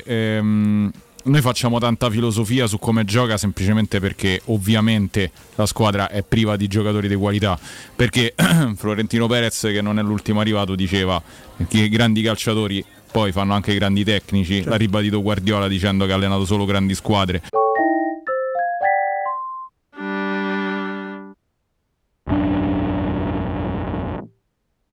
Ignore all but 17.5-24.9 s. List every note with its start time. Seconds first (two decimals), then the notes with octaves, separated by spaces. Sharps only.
17.53 A4 C#5 G5 C#6
17.75 D#4 E4 D#5 E5 G5 A#6
18.27 C5 E6 A6
18.55 F5 G#6
18.81 D5 F#5 G5 G#6 A6 B6
19.26 C6
19.97 G3 D4
22.27 E1 A1 F#2 D4